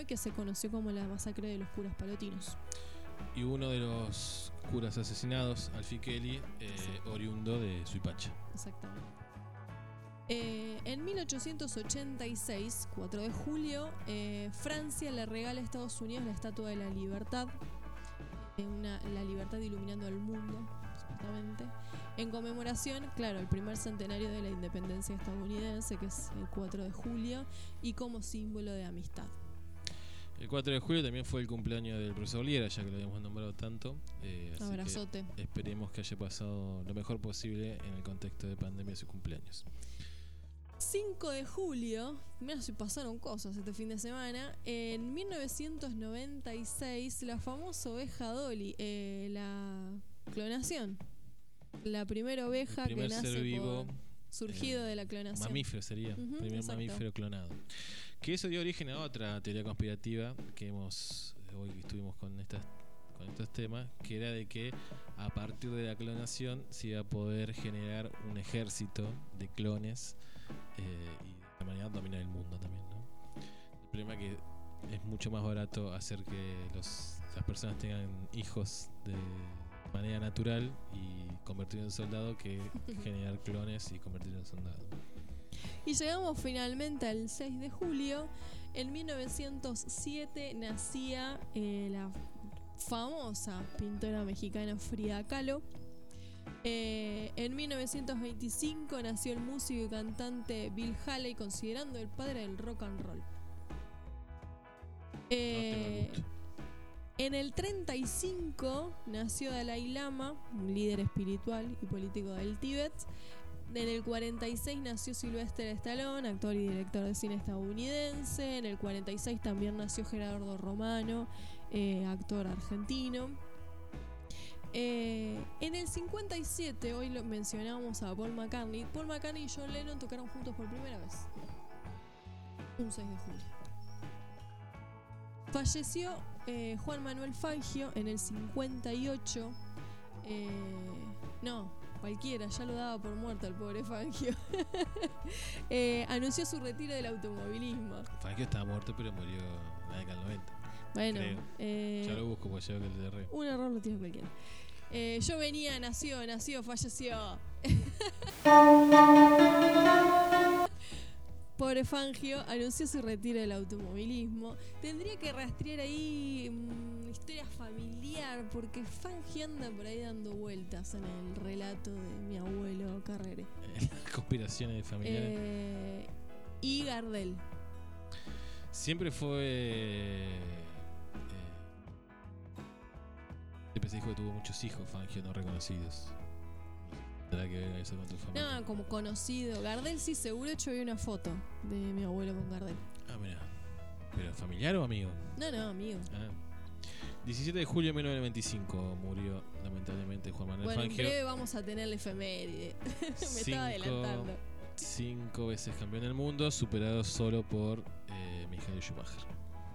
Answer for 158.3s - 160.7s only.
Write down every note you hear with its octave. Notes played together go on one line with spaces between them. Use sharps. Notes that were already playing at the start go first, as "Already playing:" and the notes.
D4
D4
D4
E4
E4
E4
F4
F4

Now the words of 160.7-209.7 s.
Pobre Fangio anunció su retiro del automovilismo. Tendría que rastrear ahí mm, historia familiar, porque Fangio anda por ahí dando vueltas en el relato de mi abuelo Carrere. Conspiraciones familiares. Eh, y Gardel. Siempre fue. eh, siempre se dijo que tuvo muchos hijos, Fangio, no reconocidos. Tendrá que ver eso con tu familia. No, como conocido. Gardel sí, seguro. Hecho, vi una foto de mi abuelo con Gardel. Ah, mira. ¿Pero familiar o amigo? No, no, amigo. Ah. 17 de julio de 1995 murió lamentablemente Juan Manuel Bueno, en Fangio. breve vamos a tener la efeméride. Me Cinco- estaba adelantando. Cinco veces campeón del mundo, superado solo por eh, Michael Schumacher.